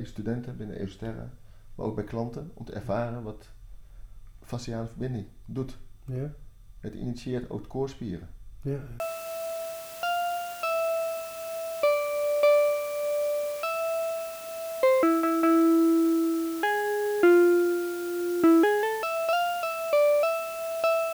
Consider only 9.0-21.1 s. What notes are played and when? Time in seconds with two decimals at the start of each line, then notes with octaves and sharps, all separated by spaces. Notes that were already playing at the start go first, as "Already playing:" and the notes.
Already playing: E5
10.03 F5
10.63 E5
11.83 D5
12.43 D5
13.63 E5
14.83 C5
15.03 E4
15.23 E4
15.43 E4
16.63 G#4
17.23 F4
18.44 E4
18.63 G#4
18.83 A4
19.03 E5
19.29 E5
19.33 F5
19.63 E5
19.93 D5
20.23 E5
20.84 E5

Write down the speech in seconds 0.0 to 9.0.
studenten binnen Esoterra, maar ook bij klanten, om te ervaren wat fasciale verbinding doet. ja, Het initieert ook de koorspieren, ja, ja,